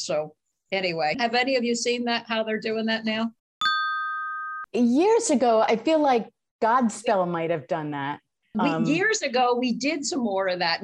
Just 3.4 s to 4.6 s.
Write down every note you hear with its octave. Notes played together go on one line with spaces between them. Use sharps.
D#6 G6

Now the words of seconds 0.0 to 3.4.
So anyway have any of you seen that how they're doing that now?